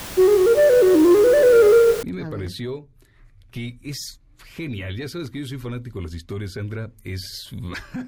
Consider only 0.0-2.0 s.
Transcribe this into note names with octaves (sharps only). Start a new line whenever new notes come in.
F#4
G#4
F#4
A#4
D5
B4
F#4
D#4
F4
G#4
B4
D5
B4
A#4
G#4
A#4